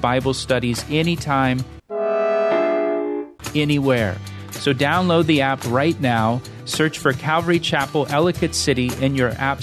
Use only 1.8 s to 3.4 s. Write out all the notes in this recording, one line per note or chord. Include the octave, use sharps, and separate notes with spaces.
G3 G#3 B3 E5
D4 F4 G#4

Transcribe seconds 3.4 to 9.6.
anywhere. So download the app right now, search for Calvary Chapel Ellicott City in your app